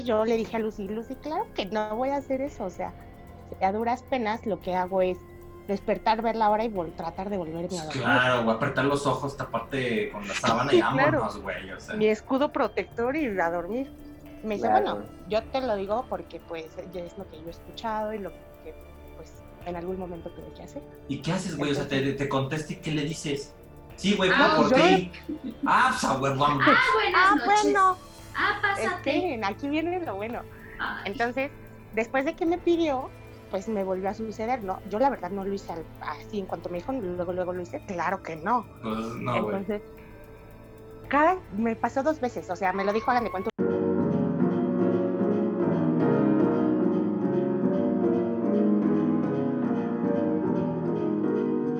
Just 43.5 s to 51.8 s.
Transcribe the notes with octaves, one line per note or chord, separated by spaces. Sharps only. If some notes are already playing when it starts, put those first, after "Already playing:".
F#1 F#2 D#3 F#3 A#3
E2 C#3 G#3
B1 A#2 F#3 B3
A#2 F#3 C#4 E4
B1 A#2 G#3
E1 E2 D#3 A#3 E4
D#2 C#3 G#3 D#4 A#4
B1 B2 A#3 D#4
A#1 G#2 F#3
C#2 C#3 F#3
G#1 F#2 D#3 F#3 B3
A#2 A#3 E4
G#1 G#2 D#3 G#3
G#2 E3 G#3 B3
C#3 G#3 B3
A#1 A#2 A#3
G#1 F#2 D#3
E1 E2 B2
A#2 G#3 D#4
D#3 G#3 B3 F#4 A#4
D#3